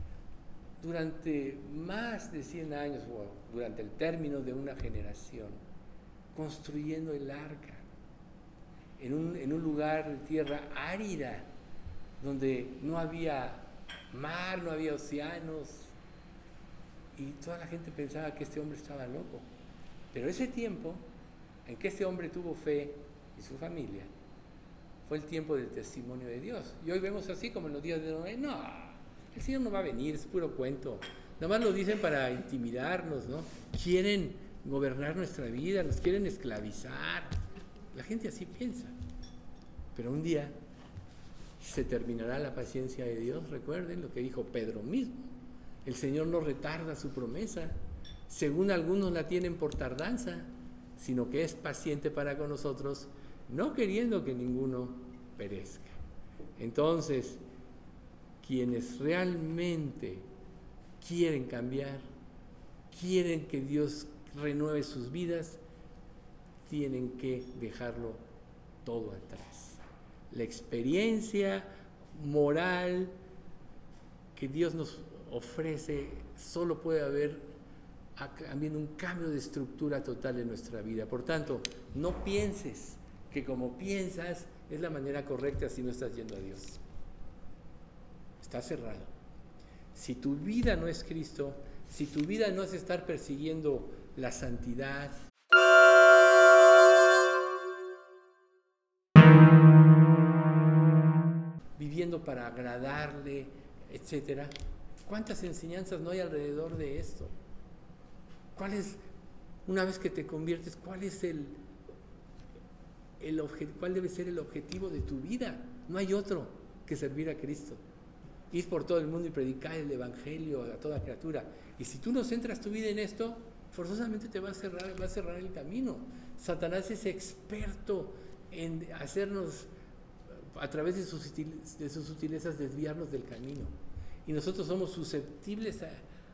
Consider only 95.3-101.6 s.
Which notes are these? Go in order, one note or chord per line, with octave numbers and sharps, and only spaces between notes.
F#4 C5 D5 E5 F6
D#3 E3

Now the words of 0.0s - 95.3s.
durante más de 100 años, o durante el término de una generación, construyendo el arca en un, en un lugar de tierra árida, donde no había mar, no había océanos, y toda la gente pensaba que este hombre estaba loco. Pero ese tiempo en que este hombre tuvo fe y su familia, fue el tiempo del testimonio de Dios. Y hoy vemos así como en los días de Noé, no, el Señor no va a venir, es puro cuento. Nada más lo dicen para intimidarnos, ¿no? Quieren gobernar nuestra vida, nos quieren esclavizar. La gente así piensa. Pero un día se terminará la paciencia de Dios, recuerden lo que dijo Pedro mismo. El Señor no retarda su promesa, según algunos la tienen por tardanza, sino que es paciente para con nosotros, no queriendo que ninguno perezca. Entonces, quienes realmente quieren cambiar, quieren que Dios renueve sus vidas, tienen que dejarlo todo atrás. La experiencia moral que Dios nos ofrece solo puede haber también un cambio de estructura total en nuestra vida. Por tanto, no pienses que como piensas es la manera correcta si no estás yendo a Dios. Está cerrado. Si tu vida no es Cristo, si tu vida no es estar persiguiendo la santidad,